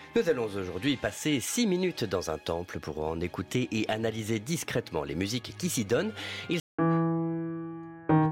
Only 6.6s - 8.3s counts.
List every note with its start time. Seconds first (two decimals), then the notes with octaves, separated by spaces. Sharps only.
6.79 E3
8.09 D#3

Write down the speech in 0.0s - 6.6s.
Nous allons aujourd'hui passer 6 minutes dans un temple pour en écouter et analyser discrètement les musiques qui s'y donnent. Il